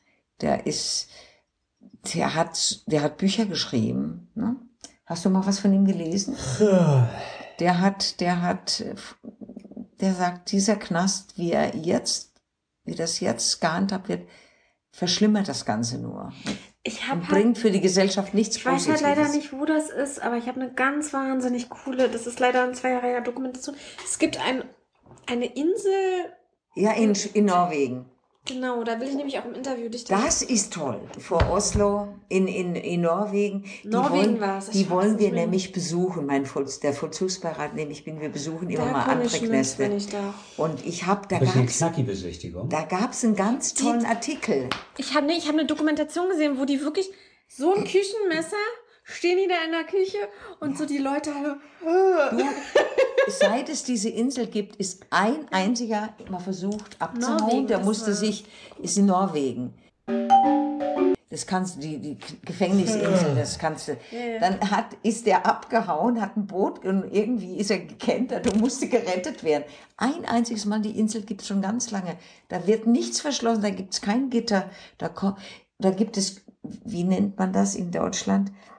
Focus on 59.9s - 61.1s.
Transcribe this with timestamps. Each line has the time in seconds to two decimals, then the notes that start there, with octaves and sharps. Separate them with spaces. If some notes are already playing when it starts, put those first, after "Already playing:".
60.08 A#3 G4 D5
60.30 G5
60.43 D4 C#5 G#5
60.80 C#5 D5 F#5
60.96 C#4 F4 F#4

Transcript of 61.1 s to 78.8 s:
Das kannst du, die, die Gefängnisinsel, das kannst du. Dann hat, ist der abgehauen, hat ein Boot und irgendwie ist er gekentert und musste gerettet werden. Ein einziges Mal, die Insel gibt es schon ganz lange. Da wird nichts verschlossen, da gibt es kein Gitter. Da, da gibt es, wie nennt man das in Deutschland?